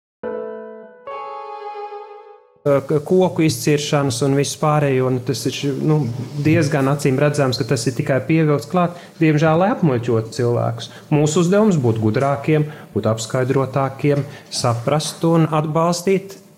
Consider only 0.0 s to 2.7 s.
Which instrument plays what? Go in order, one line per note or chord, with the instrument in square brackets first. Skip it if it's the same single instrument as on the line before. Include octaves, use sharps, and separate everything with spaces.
[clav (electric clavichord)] A3 [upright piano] B4
[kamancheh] G#4 A4 [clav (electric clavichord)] C#5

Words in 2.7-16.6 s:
koku izciršanas un visu pārējo. Un tas ir nu, diezgan acīm redzams, ka tas ir tikai pievilkts klāt, diemžēl, lai apmuļķotu cilvēkus. Mūsu uzdevums būtu gudrākiem, būt apskaidrotākiem, saprast un atbalstīt